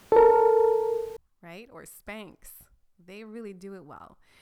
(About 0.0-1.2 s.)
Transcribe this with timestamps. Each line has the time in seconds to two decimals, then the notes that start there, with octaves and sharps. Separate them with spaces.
0.12 A4 A#4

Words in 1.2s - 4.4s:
right? Or Spanx. They really do it well.